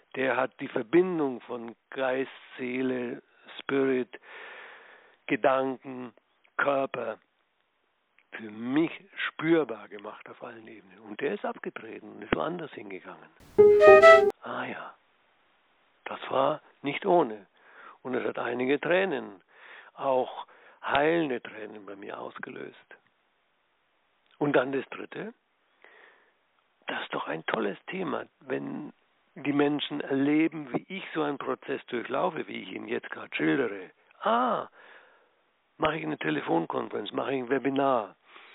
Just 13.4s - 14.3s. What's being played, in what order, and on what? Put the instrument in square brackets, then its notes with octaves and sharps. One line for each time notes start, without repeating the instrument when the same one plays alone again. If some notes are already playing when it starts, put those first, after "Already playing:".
[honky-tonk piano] G#4
[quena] D#5
[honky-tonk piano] G4
[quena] E5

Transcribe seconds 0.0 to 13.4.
Der hat die Verbindung von Geist, Seele, Spirit, Gedanken, Körper für mich spürbar gemacht auf allen Ebenen. Und der ist abgetreten und ist woanders hingegangen.